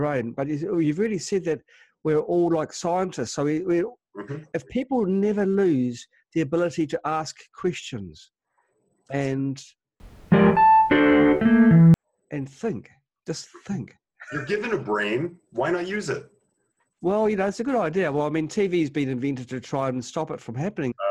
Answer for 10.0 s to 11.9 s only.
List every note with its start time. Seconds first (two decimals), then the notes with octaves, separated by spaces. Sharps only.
10.32 F3 G#3 G4 A#4 D5
10.57 A5
10.91 D4 F#4 A4 C5 D5
11.41 A3 A#3
11.71 E3